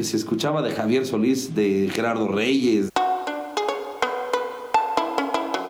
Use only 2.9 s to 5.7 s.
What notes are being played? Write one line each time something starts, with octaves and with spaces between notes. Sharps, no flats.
F#4
D4
G#4
C#5
B3
B4
A5
E4
C#4
E4
F#3